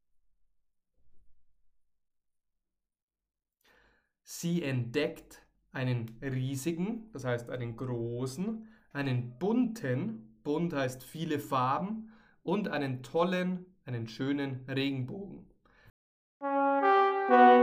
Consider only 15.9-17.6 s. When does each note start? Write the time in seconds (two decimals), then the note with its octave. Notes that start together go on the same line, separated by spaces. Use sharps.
16.43 C#4
16.82 G4
17.29 B3 F#4